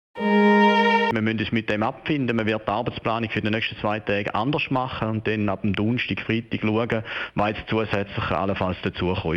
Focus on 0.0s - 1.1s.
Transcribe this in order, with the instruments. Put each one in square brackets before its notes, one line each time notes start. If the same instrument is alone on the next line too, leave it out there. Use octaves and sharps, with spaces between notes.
[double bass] G#3 [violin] A#4